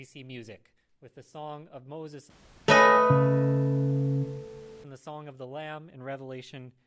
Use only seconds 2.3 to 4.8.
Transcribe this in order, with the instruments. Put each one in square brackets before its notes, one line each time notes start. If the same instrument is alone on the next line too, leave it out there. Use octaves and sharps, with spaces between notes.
[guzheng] A3 B4 D#5 [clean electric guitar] A4 C#5 G#5
[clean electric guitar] C#3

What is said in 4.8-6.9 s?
and the song of the Lamb in Revelation